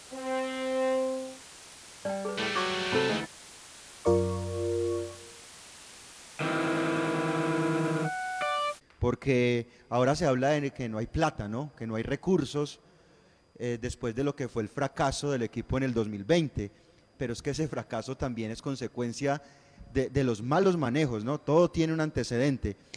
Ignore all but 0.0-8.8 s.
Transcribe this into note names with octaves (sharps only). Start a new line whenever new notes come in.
C4
G3 D5 G5
G#4 B4
A2 A3 G4
F#3 C#6 D6
C3 A4 B5
D2 E3 G#3 D#4
F#2 F4 A#4 D5 C#6
D#3 E3 C4 E4
F#5
D5